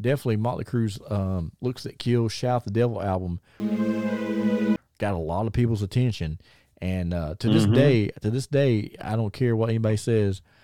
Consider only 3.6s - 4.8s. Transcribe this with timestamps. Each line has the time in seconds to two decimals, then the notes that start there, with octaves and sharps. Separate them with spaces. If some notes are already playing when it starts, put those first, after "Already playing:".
Already playing: A2 G#3
3.69 C5
4.02 B4
4.34 A2 G#3 B4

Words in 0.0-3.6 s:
definitely Motley Crue's um, Looks That Kill, Shout the Devil album